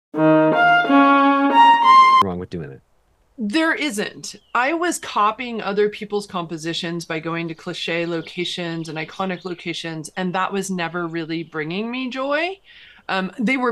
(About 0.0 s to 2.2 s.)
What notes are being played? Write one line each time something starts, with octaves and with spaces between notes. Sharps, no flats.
D#3
F5
C#4
A#5
C6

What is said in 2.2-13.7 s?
wrong with doing it there isn't. I was copying other people's compositions by going to cliche locations and iconic locations, and that was never really bringing me joy. Um, they were